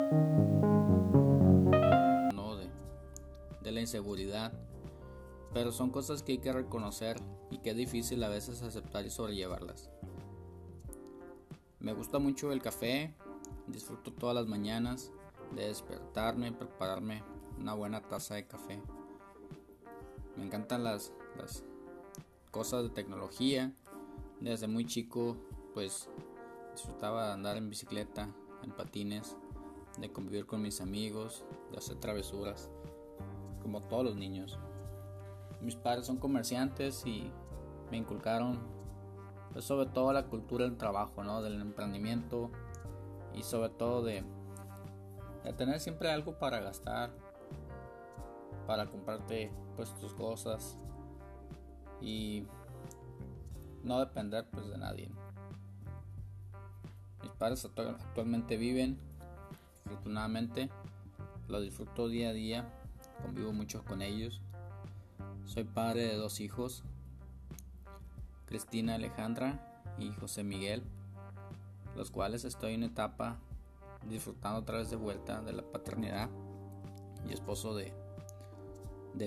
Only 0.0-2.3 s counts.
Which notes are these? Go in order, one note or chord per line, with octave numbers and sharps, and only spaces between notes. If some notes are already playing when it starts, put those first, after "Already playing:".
Already playing: C#4 D#5
D#3
G#2
G#3
F#2
C#3
F#2
F#3
D#5
E5
C4 F5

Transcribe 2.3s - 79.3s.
¿no? de, de la inseguridad. Pero son cosas que hay que reconocer y que es difícil a veces aceptar y sobrellevarlas. Me gusta mucho el café, disfruto todas las mañanas de despertarme, prepararme una buena taza de café. Me encantan las, cosas de tecnología. Desde muy chico, pues disfrutaba de andar en bicicleta, en patines, de convivir con mis amigos, de hacer travesuras, como todos los niños. Mis padres son comerciantes y me inculcaron pues, sobre todo la cultura del trabajo, ¿no? del emprendimiento y sobre todo de, de tener siempre algo para gastar, para comprarte pues tus cosas y no depender pues de nadie. Mis padres actualmente viven, afortunadamente, lo disfruto día a día, convivo mucho con ellos. Soy padre de dos hijos, Cristina Alejandra y José Miguel, los cuales estoy en etapa disfrutando otra vez de vuelta de la paternidad y esposo de de